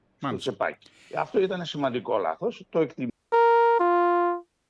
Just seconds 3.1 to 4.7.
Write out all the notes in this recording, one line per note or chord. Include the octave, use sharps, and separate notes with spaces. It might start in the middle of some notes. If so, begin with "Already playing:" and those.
A#4
F4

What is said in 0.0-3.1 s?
στο τσεπάκι. Αυτό ήταν σημαντικό λάθος, το,